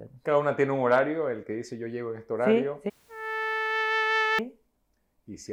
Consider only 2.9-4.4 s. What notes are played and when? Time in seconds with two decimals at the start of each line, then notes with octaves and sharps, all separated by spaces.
3.11 A4